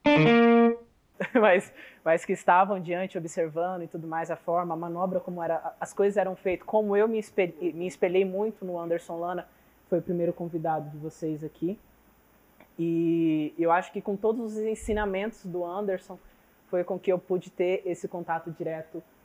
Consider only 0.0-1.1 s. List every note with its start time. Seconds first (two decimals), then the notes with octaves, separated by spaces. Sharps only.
0.06 D4
0.16 D#3
0.26 A#3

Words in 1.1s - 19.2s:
mas, mas que estavam diante, observando e tudo mais, a forma, a manobra, como era, as coisas eram feitas, como eu me espelhei, me espelhei muito no Anderson Lana, foi o primeiro convidado de vocês aqui. E eu acho que com todos os ensinamentos do Anderson, foi com que eu pude ter esse contato direto